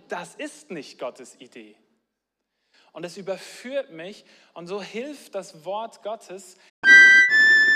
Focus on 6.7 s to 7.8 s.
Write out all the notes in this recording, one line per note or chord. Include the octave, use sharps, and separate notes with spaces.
G6 B6
A6